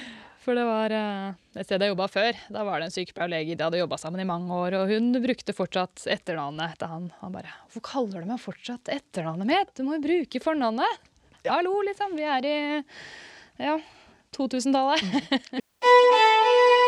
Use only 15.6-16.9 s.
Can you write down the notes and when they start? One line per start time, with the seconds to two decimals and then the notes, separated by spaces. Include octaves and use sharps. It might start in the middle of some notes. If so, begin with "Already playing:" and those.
15.83 B4
16.13 A4
16.43 B4